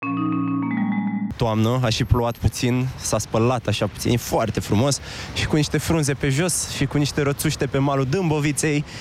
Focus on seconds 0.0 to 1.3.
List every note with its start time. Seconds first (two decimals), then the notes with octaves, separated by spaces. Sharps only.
0.02 A#2 F3 C#4
0.17 D#4
0.32 C#4
0.48 C#4
0.63 A#3
0.71 G#3
0.77 G3
0.92 G#3
1.08 G#3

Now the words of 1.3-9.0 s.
toamnă, a și plouat puțin, s-a spălat așa puțin, e foarte frumos și cu niște frunze pe jos și cu niște rățuște pe malul Dâmboviței,